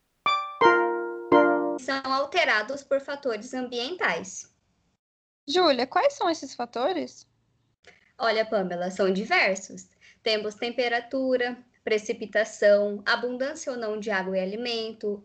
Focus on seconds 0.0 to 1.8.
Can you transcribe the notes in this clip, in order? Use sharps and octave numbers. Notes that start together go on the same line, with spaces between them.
D6
F4 A#4 C6
D4 F4 A#4 C6